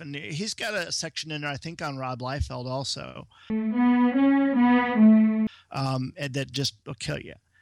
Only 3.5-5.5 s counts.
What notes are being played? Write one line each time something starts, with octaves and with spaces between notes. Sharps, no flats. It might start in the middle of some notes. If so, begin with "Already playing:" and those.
Already playing: A3
B3
C#4
B3
A3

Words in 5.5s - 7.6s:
um, and that just will kill you.